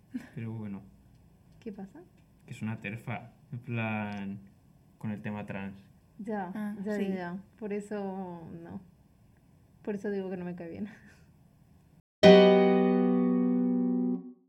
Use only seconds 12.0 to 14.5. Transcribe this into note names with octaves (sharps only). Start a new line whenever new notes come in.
F#3 B3 F#4 G4 D#5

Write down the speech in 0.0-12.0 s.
Pero bueno, ¿Qué pasa? que es una terfa. En plan, con el tema trans. Ya, Ah, ya, sí. ya, ya. Por eso no. Por eso digo que no me cae bien.